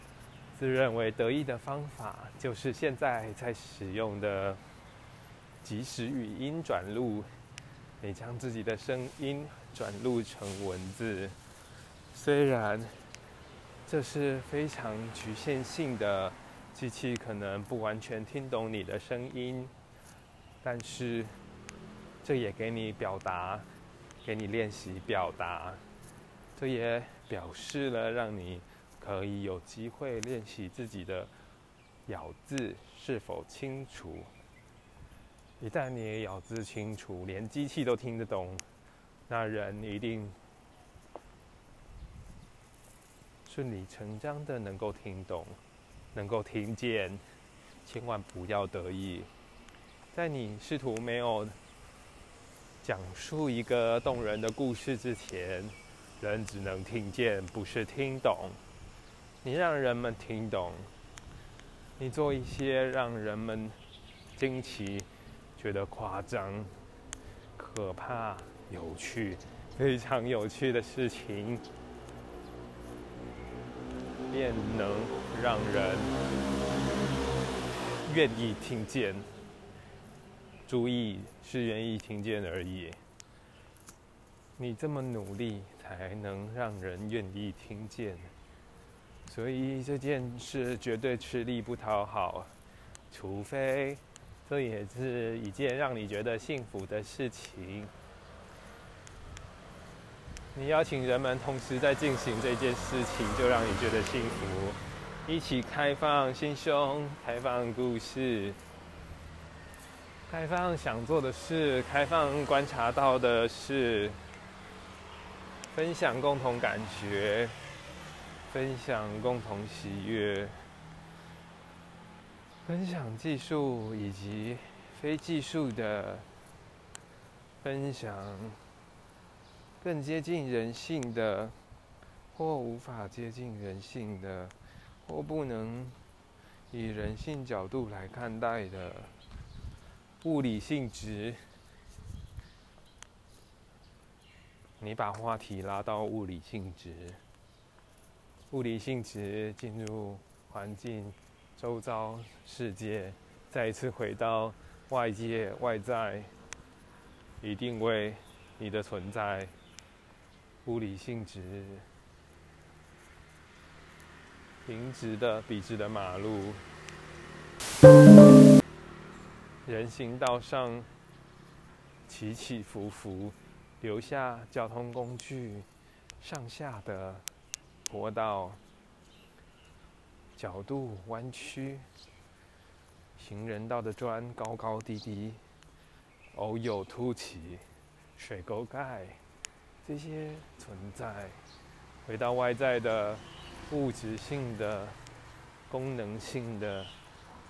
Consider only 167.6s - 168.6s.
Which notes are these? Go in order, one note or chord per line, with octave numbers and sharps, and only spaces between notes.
D3 C5
G#3
D5
C4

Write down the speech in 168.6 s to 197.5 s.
人行道上起起伏伏，留下交通工具上下的坡道，角度弯曲，行人道的砖高高低低，偶有凸起，水沟盖，这些存在，回到外在的物质性的。功能性的